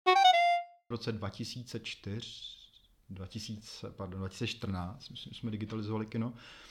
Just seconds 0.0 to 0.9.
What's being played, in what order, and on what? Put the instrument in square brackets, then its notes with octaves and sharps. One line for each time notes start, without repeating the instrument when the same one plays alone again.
[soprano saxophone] F#4
G5
F#5
F5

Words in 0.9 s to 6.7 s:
roce 2004, 2000, pardon, 2014, myslím, jsme digitalizovali kino.